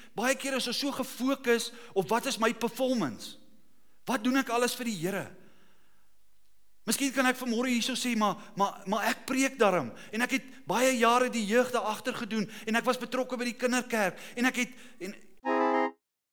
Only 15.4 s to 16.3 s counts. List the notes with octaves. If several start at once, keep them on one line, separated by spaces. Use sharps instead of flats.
C4 E4 G#4 G#5 A#5
A5 B5
A#5 C6